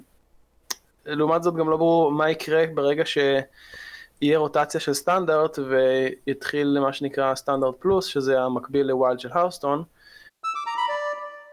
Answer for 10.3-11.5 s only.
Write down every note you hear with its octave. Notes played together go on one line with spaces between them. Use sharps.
E6
D6
A#5
B5
D5